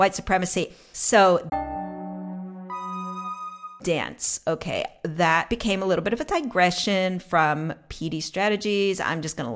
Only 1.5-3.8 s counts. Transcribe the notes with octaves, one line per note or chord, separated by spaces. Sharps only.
C2 D4 D#5 G5 A5
F#3
B5 D#6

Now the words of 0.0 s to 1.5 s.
white supremacy. So